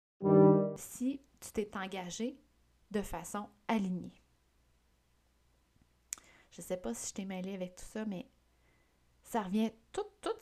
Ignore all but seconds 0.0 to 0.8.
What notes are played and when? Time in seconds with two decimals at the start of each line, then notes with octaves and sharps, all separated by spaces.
0.23 G2 D#3 G3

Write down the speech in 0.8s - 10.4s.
si tu t'es engagé de façon alignée. Je ne sais pas si je t'ai mêlé avec tout ça, mais ça revient, toutes